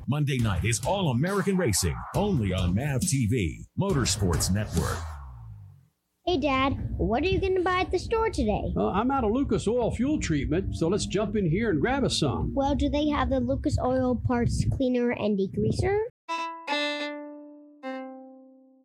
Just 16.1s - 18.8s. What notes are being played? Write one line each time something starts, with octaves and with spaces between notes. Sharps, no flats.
E4
D4
C4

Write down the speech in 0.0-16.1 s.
Monday night is All American Racing, only on MAV TV, Motorsports Network. Hey, Dad, what are you going to buy at the store today? Uh, I'm out of Lucas Oil fuel treatment, so let's jump in here and grab us some. Well, do they have the Lucas Oil Parts Cleaner and Degreaser?